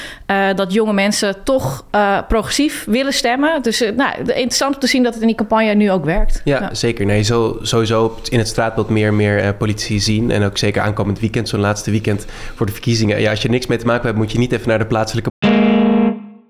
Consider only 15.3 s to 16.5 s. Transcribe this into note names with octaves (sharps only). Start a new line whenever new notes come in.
G#3 A#3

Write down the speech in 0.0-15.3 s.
Uh, dat jonge mensen toch uh, progressief willen stemmen. Dus uh, nou, interessant om te zien dat het in die campagne nu ook werkt. Ja, ja. zeker. Nee, zo, sowieso in het straatbeeld meer meer politici zien. En ook zeker aankomend weekend, zo'n laatste weekend voor de verkiezingen. Ja, als je niks mee te maken hebt, moet je niet even naar de plaatselijke